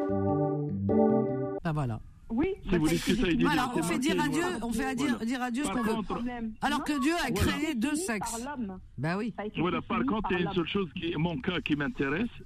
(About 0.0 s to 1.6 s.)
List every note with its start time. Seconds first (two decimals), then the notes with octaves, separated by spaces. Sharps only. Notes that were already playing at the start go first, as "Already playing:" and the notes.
Already playing: D4 G4
0.09 G2
0.29 D3
0.49 D3
0.69 G2
0.89 A3 D4 G4
1.10 C3
1.29 C3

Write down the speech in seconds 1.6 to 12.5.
Ben voilà. Oui, Si bah, vous ça a dites que été ça a été défini. Voilà, c'est on fait dire à Dieu, voilà. on fait à dire, Voilà. dire à Dieu ce qu'on veut. Alors Non, que Dieu a créé deux sexes. Par l'homme. Ben oui. Voilà, par contre, il y a une seule chose qui, mon cas qui m'intéresse,